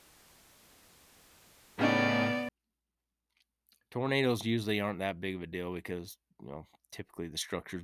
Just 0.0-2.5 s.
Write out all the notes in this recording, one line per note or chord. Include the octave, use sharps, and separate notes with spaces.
A2 C#3 B3 C#4 D#4 D5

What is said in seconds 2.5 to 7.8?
Tornadoes usually aren't that big of a deal because, you know, typically the structure is